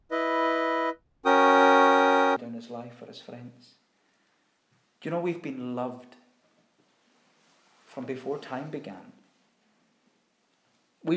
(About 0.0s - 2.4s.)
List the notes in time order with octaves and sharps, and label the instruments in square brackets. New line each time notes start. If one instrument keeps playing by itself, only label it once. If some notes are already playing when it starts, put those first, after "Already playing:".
[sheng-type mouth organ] E4 B4 D#5
C#4 F#4 A#4 G5 D#6